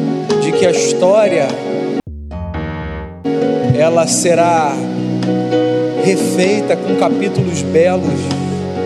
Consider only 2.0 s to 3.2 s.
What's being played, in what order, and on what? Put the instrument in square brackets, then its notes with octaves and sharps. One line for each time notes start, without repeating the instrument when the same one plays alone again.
[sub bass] D2
[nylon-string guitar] F2 D#5
[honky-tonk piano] D#2
[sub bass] C#2